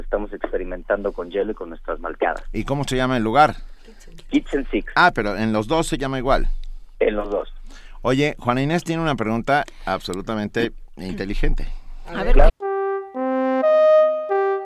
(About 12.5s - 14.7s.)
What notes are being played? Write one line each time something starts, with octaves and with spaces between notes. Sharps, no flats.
G4
C4
D#5
G4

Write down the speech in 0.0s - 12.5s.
estamos experimentando con hielo y con nuestras malteadas. ¿Y cómo se llama el lugar? Kitchen Six, Ah, pero en los dos se llama igual. en los dos. Oye, Juana Inés tiene una pregunta absolutamente inteligente. A ver, Claro,